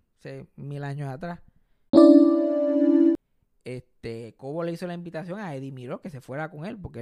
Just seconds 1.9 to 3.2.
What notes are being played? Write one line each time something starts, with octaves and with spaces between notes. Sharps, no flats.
C#4 D4 E4 D5